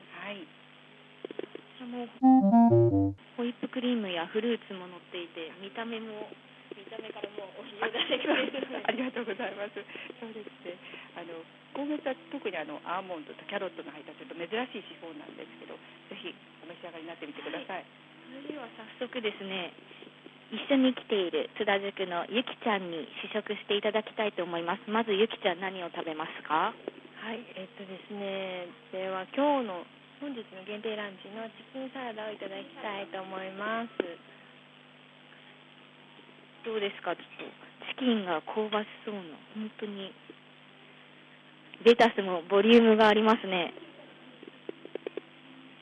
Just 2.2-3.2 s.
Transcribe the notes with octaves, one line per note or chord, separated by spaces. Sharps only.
C4
G3
A#3
A#2
G2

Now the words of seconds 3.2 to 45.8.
ホイップクリームやフルーツも乗っていて見た目も見た目からもうお冷えがしてくれるありがとうございます。そうですね。あの今月は特にあのアーモンドとキャロットの入ったちょっと珍しいシフォンなんですけど、ぜひお召し上がりになってみてください。それでは早速ですね一緒に来ている津田塾のゆきちゃんに試食していただきたいと思いますまずゆきちゃん何を食べますか？はい、えっとですね、では今日の本日の限定ランチのチキンサラダをいただきたいと思います。どうですか？ちょっとチキンが香ばしそうな本当にレタスもボリュームがありますね